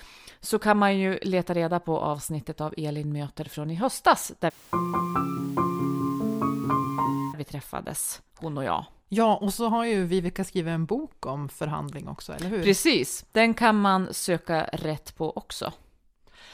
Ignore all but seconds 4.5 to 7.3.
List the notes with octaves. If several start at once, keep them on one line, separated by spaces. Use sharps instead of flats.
F3 C6 D6
F3 C6 D6
C#3 D6 E6
C#3
F3 C6 D6
C#3
C#3
A3
C#3 C#6 D#6
C#3
C6 D6
C#3
A#5 C6
C#3